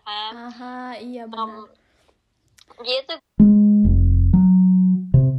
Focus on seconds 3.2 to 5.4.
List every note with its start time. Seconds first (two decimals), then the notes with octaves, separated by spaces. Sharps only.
3.40 G#3
3.85 F1
4.33 F#3
5.14 C3